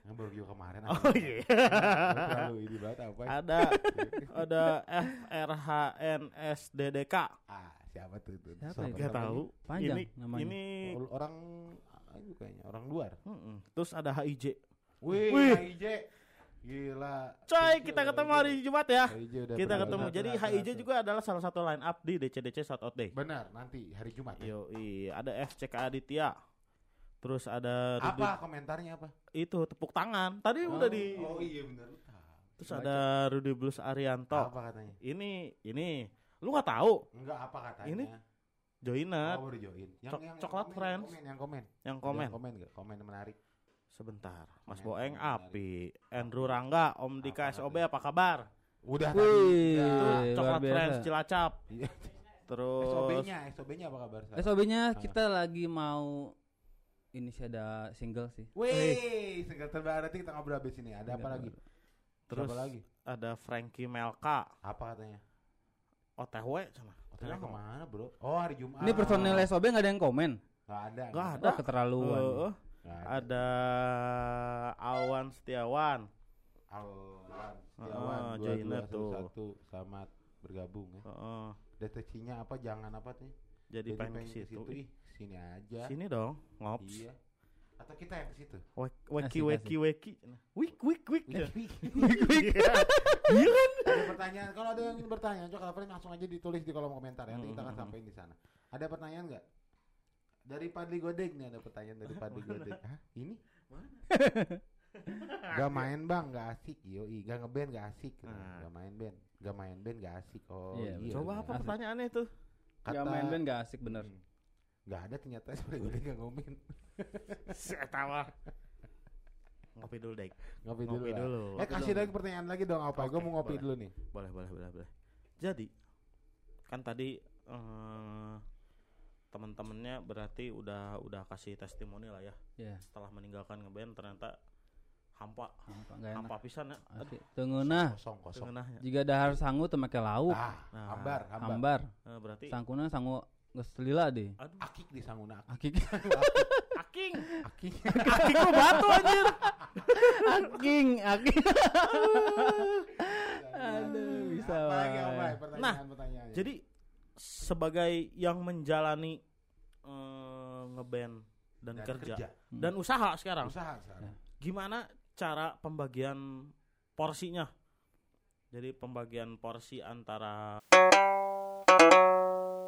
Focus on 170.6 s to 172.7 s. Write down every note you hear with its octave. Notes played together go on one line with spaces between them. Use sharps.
F#3
G3
F#3
E3
F#3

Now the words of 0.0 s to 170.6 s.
Yang baru juga kemarin. Oh iya. Terlalu ini banget apa? ya? ada ada FRHNSDDK. Ah, siapa tuh itu? Siapa itu? Gak tahu. Panjang ini namanya. ini Oh, Orang kayaknya orang luar. Mm-mm. Terus ada HIJ. Wih, Wih. HIJ. Gila. Coy, kita ketemu hari Jumat ya. Kita ketemu. Jadi HIJ juga adalah salah satu line up di DCDC Shout Out Day. Benar, nanti hari Jumat. ya? Yo, ada FCK Aditya. Terus ada Rudy- Apa komentarnya apa? itu tepuk tangan. Tadi udah di Oh iya benar. Terus ada Rudy Blues Arianto. Apa katanya? Ini ini lu nggak tahu Enggak apa katanya? Ini joiner Oh, baru join. Yang, yang, Coklat yang komen, Friends. Yang komen, yang komen. yang komen. Yang komen enggak? Komen menarik. Sebentar. Mas Boeng api. Andrew Rangga, Om Dika Apa SOB apa kabar? Udah Wih. tadi. Coklat. Friends Cilacap. Iya. Terus SOB-nya, SOB-nya apa kabar? SOB-nya kita lagi mau ini sih ada single sih. Wih, segala terbaru nanti kita ngobrol abis ini. Ada apa Single lagi? terus Siapa lagi? ada Frankie Melka, Apa katanya? OTW sana. Hotelnya ke mana bro? Oh hari Jumat. Ini personil SOB nggak ada yang komen. Nggak ada. Gak ada. Oh, keterlaluan. Heeh. Nggak ada. ada Awan Setiawan. Alwan, Setiawan, dua joiner tuh. satu selamat bergabung ya. Heeh. Deteksinya apa? Jangan apa nih? Jadi pengen ke situ. Ih, sini aja. Sini dong, ngops. Iya. Atau kita yang ke situ. Wek- Weki weki weki. Wik wik wik. Wih, Iya Iya kan? ada pertanyaan kalau ada yang bertanya coba langsung aja ditulis di kolom komentar ya nanti kita akan sampaikan di sana ada pertanyaan nggak dari Padli Godek nih ada pertanyaan dari Padli Godek Hah? ini Gak main bang, gak asik Yoi, gak ngeband gak asik Nah. Gak main band Gak main band gak asik Oh Iya, iya, Coba apa pertanyaannya itu? Gak main band gak asik bener. Gak ada ternyata Padli Godek gak ngomongin Saya tawa. ngopi dulu deh. Ngopi dulu. Ngopi dulu. Eh Ngopi kasih lagi pertanyaan lagi dong apa? Gue Oke, mau ngopi boleh. dulu nih. Boleh, boleh, boleh, boleh. Jadi kan tadi eh, teman-temannya berarti udah udah kasih testimoni lah ya. Ya, Setelah meninggalkan ngeband ternyata hampa, hampa hampa pisan ya. Asli. Tunggu nah, Kosong kosong. Tengenahnya. jika dahar sangu teu make lauk. Ah, Nah. hambar, hambar. Hambar. Eh, berarti Sangkuna sangu geus lila deh. aduh, Akik di sanguna. Akik. aking. Akik. aking mah batu anjir. Aking, aking. Aduh, bisa. Apa lagi wae. apa? Nah, Pertanyaan-pertanyaannya. Jadi sebagai yang menjalani eh, ngeband dan, Dan kerja, kerja. dan usaha sekarang, usaha sekarang. gimana cara pembagian porsinya? Jadi pembagian porsi antara